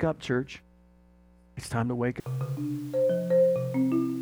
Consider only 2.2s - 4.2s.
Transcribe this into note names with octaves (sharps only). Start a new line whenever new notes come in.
C3
C#3
D4
C5
F3
C5
C3
C4
E4